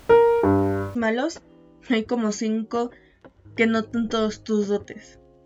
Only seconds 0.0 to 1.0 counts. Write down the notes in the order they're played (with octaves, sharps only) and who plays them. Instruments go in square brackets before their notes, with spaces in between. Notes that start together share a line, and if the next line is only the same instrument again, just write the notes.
[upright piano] A#4
G2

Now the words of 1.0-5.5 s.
malos, hay como cinco que notan todos tus dotes.